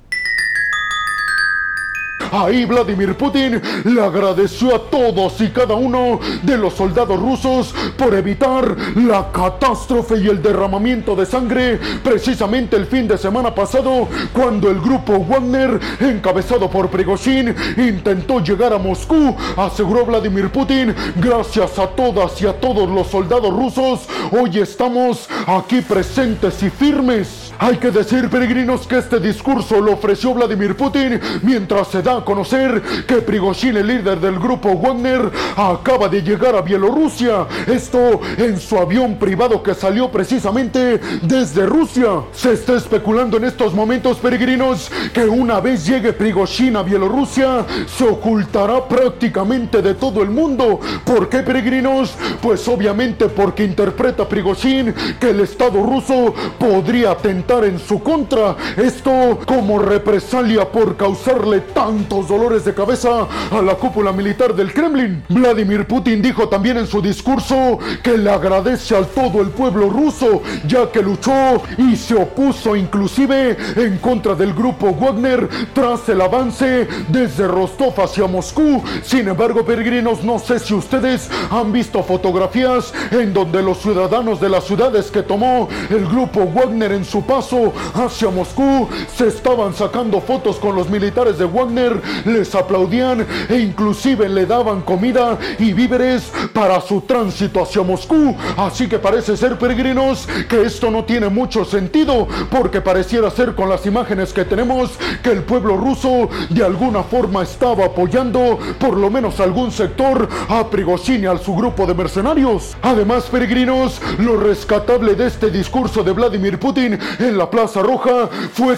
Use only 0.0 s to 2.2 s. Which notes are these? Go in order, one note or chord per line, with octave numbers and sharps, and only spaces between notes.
B6
A#6
A6
G#6
D#6
D#6
A6
G#6
G6
G#6
A6
D#7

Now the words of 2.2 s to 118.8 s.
Ahí Vladimir Putin le agradeció a todos y cada uno de los soldados rusos por evitar la catástrofe y el derramamiento de sangre precisamente el fin de semana pasado cuando el grupo Wagner encabezado por Prigozhin intentó llegar a Moscú, aseguró Vladimir Putin, gracias a todas y a todos los soldados rusos, hoy estamos aquí presentes y firmes. Hay que decir, peregrinos, que este discurso lo ofreció Vladimir Putin mientras se da a conocer que Prigozhin, el líder del grupo Wagner, acaba de llegar a Bielorrusia. Esto en su avión privado que salió precisamente desde Rusia. Se está especulando en estos momentos, peregrinos, que una vez llegue Prigozhin a Bielorrusia, se ocultará prácticamente de todo el mundo. ¿Por qué, peregrinos? Pues obviamente porque interpreta Prigozhin que el Estado ruso podría atentar en su contra. Esto como represalia por causarle tantos dolores de cabeza a la cúpula militar del Kremlin. Vladimir Putin dijo también en su discurso que le agradece a todo el pueblo ruso, ya que luchó y se opuso inclusive en contra del grupo Wagner tras el avance desde Rostov hacia Moscú. Sin embargo, peregrinos, no sé si ustedes han visto fotografías en donde los ciudadanos de las ciudades que tomó el grupo Wagner en su paz hacia Moscú, se estaban sacando fotos con los militares de Wagner, les aplaudían e inclusive le daban comida y víveres para su tránsito hacia Moscú. Así que parece ser, peregrinos, que esto no tiene mucho sentido, porque pareciera ser con las imágenes que tenemos que el pueblo ruso de alguna forma estaba apoyando por lo menos algún sector a Prigozhin y a su grupo de mercenarios. Además, peregrinos, lo rescatable de este discurso de Vladimir Putin en la Plaza Roja fue